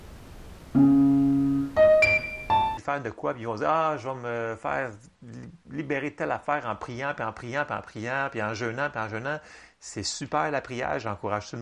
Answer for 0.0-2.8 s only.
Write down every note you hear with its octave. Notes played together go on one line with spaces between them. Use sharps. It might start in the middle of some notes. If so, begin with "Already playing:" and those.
C#3
D#5
D7
A5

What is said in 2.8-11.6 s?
de faire de quoi, puis ils vont dire Ah, je vais me faire libérer telle affaire en priant, puis en priant, puis en priant, puis en jeûnant, puis en jeûnant. C'est super la prière, j'encourage tout le